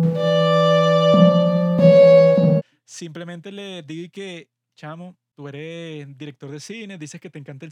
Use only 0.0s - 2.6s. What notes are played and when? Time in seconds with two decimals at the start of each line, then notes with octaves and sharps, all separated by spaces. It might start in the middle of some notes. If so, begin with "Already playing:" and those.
Already playing: E3
0.17 D5
1.14 F3
1.79 E3 C#5
2.38 E3
2.44 D#3